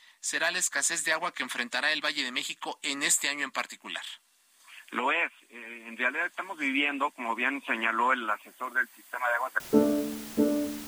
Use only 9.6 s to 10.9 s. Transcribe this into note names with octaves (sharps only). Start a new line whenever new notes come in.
A3 D4 A4
A3 D4 A4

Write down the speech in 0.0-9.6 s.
será la escasez de agua que enfrentará el Valle de México en este año en particular? Lo es. Eh, en realidad estamos viviendo, como bien señaló el asesor del sistema de aguas de